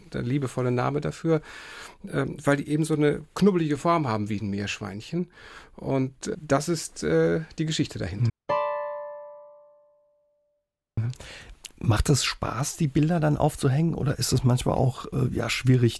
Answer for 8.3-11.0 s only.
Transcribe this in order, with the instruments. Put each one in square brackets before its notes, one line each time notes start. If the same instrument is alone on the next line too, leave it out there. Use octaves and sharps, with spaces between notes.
[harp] D5 A5 B5 C6 D6